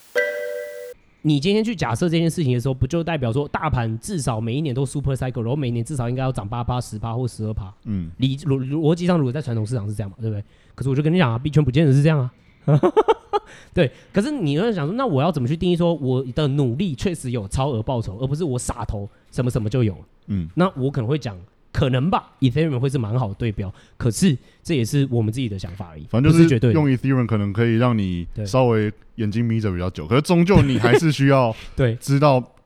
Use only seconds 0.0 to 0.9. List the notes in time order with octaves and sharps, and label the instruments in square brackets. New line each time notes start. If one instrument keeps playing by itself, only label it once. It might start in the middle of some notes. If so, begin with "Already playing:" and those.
[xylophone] B4 D5 G6 B6